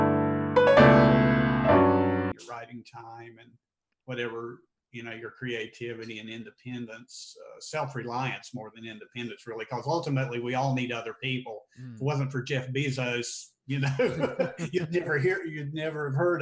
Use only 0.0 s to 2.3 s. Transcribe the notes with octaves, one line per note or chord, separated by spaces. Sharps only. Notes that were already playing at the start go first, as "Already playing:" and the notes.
Already playing: G2 D3 A3 E4
B4
C#5
C#2 B2 A3 E4 D5
E5
G2 F#3 C#4 D5